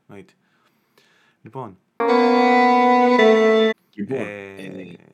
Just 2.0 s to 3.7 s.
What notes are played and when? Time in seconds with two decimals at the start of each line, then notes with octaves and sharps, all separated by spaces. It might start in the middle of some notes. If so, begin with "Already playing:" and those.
Already playing: A#3 C#4
2.09 B3
3.18 A3